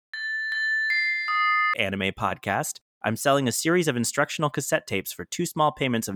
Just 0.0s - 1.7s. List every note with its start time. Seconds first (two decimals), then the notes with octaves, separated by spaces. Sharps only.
0.14 A6
0.52 A6
0.90 C7
1.28 D#6